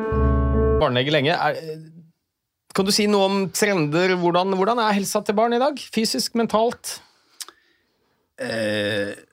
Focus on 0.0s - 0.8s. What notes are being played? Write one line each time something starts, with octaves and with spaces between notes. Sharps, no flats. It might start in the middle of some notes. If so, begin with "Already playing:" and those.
Already playing: A3
C#2 B2 G#3 C#4
A3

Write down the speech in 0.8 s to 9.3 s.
barnelege lenge. Er, kan du si noe om trender? Hvordan, hvordan er helsa til barn i dag? Fysisk, mentalt? Eh,